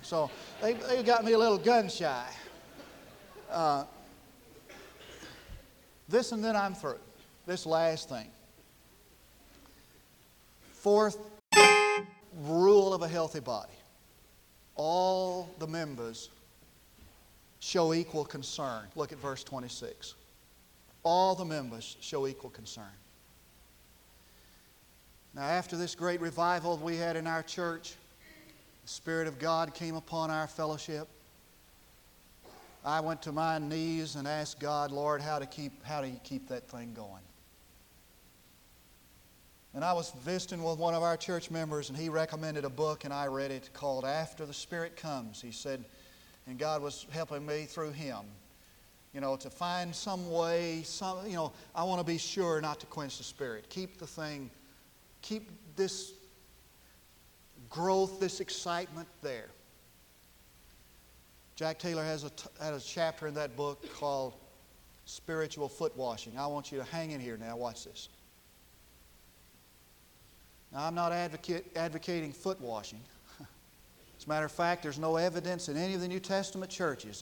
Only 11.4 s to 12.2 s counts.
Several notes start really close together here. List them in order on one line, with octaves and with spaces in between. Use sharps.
A5 G#4 C5 G5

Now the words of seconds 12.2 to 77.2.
rule of a healthy body all the members show equal concern. Look at verse 26. All the members show equal concern. Now, after this great revival we had in our church, the Spirit of God came upon our fellowship. I went to my knees and asked God, Lord, how to keep how do you keep that thing going? And I was visiting with one of our church members, and he recommended a book, and I read it called After the Spirit Comes. He said, and God was helping me through him, you know, to find some way, some, you know, I want to be sure not to quench the Spirit. Keep the thing, keep this growth, this excitement there. Jack Taylor has a, has a chapter in that book called Spiritual Foot Washing. I want you to hang in here now. Watch this. Now, I'm not advocate, advocating foot washing. As a matter of fact, there's no evidence in any of the New Testament churches,